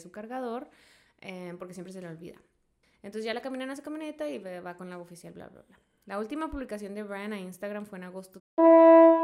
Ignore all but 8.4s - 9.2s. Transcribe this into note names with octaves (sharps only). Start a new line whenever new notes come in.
E4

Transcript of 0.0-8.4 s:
su cargador, eh, porque siempre se le olvida. Entonces ya la caminan a su camioneta y va con la oficial, bla, bla, bla. La última publicación de Brian a Instagram fue en agosto